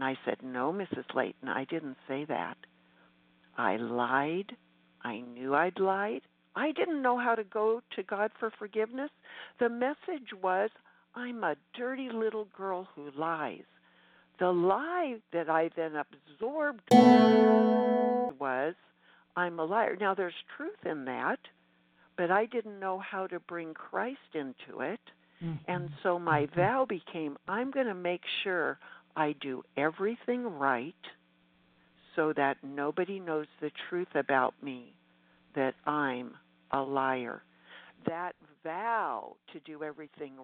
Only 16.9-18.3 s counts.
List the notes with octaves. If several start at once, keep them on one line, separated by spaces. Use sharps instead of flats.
A3 B3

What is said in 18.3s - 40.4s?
was, I'm a liar. Now, there's truth in that, but I didn't know how to bring Christ into it. Mm-hmm. And so my mm-hmm. vow became I'm going to make sure I do everything right so that nobody knows the truth about me, that I'm a liar. That vow to do everything